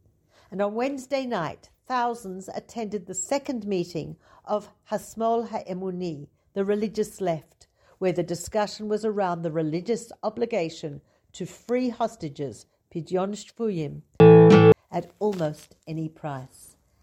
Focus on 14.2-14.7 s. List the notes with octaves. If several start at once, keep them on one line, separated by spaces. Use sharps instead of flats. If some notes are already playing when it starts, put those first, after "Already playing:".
Already playing: A2 E3 A3
A2 E3 A3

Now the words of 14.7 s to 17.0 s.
at almost any price.